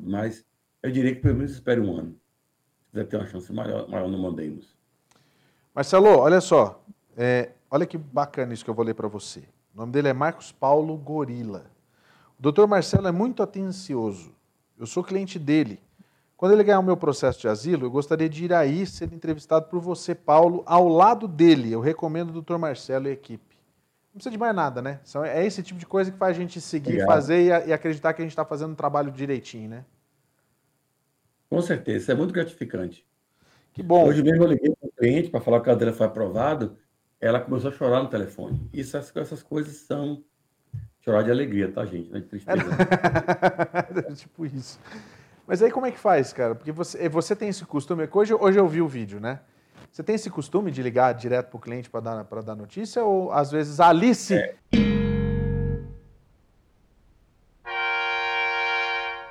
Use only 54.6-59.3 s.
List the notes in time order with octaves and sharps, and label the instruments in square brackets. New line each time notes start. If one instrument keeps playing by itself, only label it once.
[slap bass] F#1 G#3 A#3
[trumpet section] F4 A#4 C#5 G5